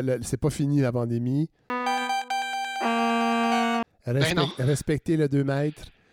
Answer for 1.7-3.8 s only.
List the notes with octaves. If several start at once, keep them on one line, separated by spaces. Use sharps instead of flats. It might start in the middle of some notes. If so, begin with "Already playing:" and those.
Already playing: B3
G5
G5
G5
A#3
F#5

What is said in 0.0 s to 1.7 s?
c'est pas fini la pandémie.